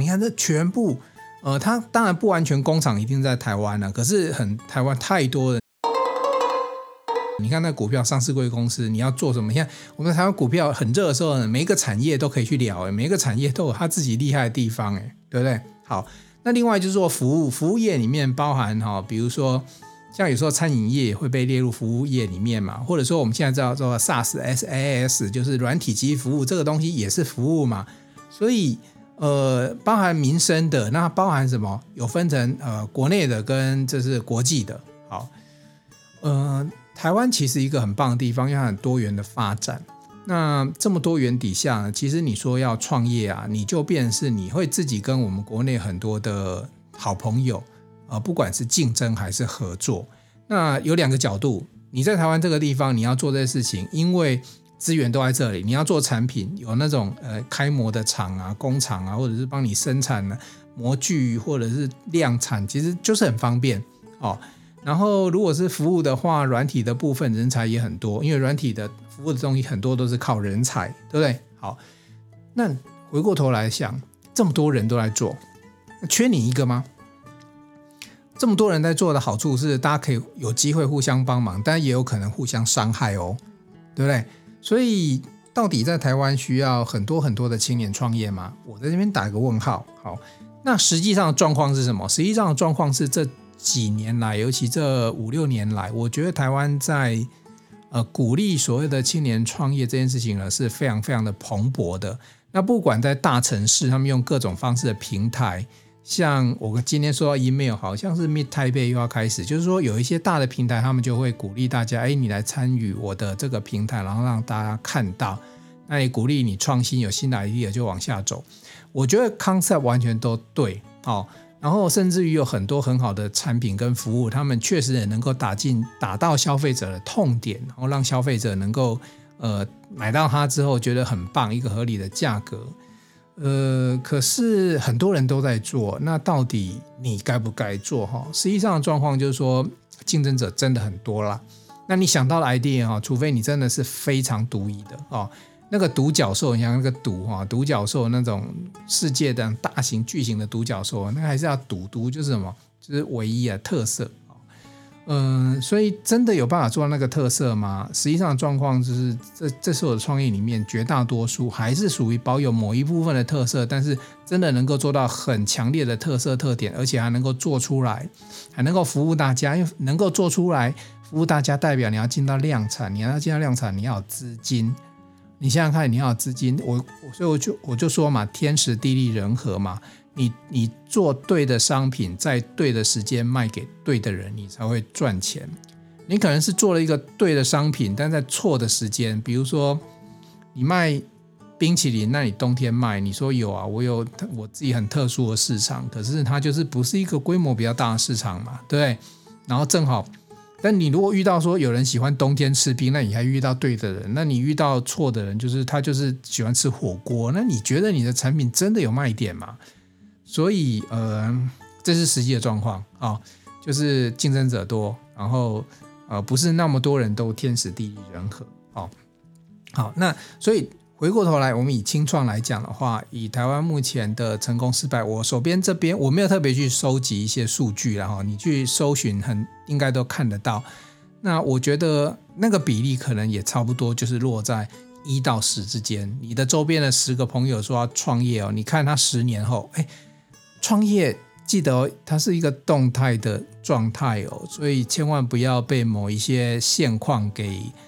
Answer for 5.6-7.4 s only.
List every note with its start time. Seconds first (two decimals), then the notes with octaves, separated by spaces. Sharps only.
5.84 A#4
5.94 C5
6.05 B4
6.16 C5
6.24 C#5
6.33 C5
6.41 B4
6.50 C5
7.08 A#4
7.15 B4